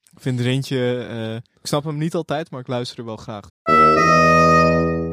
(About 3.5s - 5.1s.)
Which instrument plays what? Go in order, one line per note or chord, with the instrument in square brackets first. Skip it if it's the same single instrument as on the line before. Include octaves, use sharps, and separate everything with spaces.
[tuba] D#2 [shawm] E5
[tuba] E2 [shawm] D#5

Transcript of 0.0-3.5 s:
Ik vind Rintje, eh, ik snap hem niet altijd, maar ik luister er wel graag